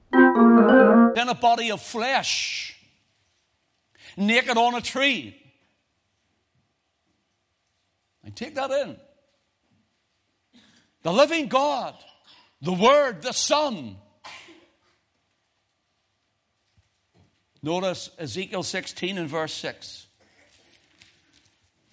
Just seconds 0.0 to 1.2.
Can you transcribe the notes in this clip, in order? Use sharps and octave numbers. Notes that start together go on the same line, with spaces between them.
C4 F4
A#3 G#4
A#3
G#3 A#4
C4 C5
G#3 A#4
A#3